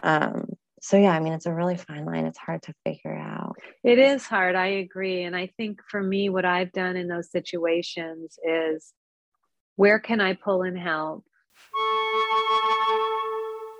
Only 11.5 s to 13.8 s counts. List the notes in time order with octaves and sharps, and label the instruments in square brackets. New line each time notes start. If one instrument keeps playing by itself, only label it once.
[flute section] A4 [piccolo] C#6